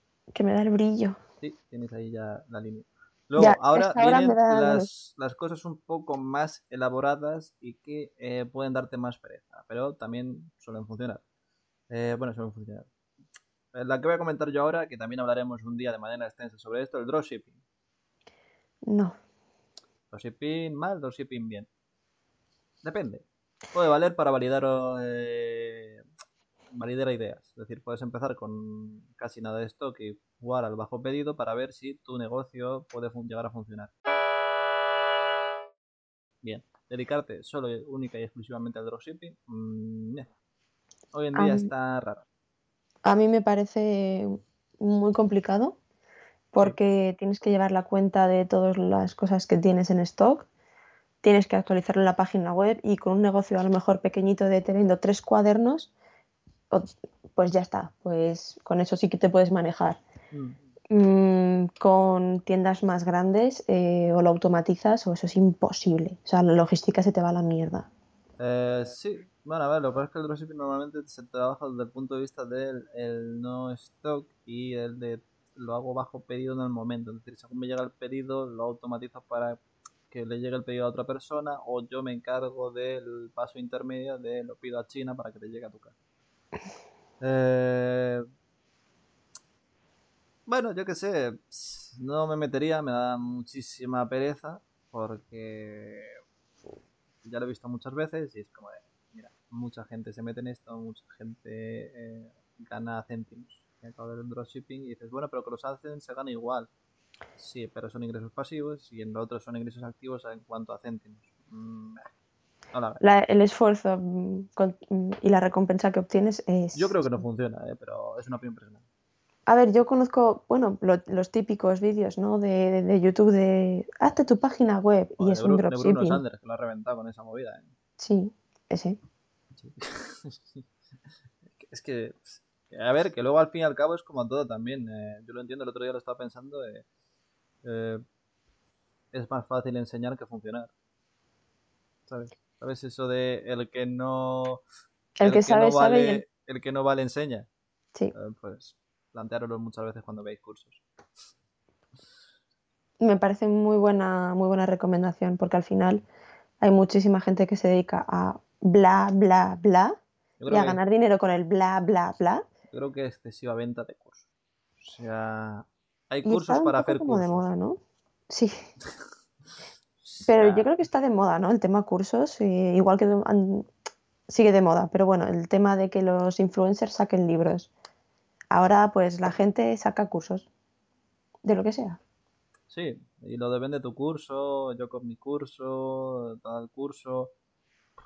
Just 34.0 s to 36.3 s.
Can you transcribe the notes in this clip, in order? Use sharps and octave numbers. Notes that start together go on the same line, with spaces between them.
G#4 B4 D5 E5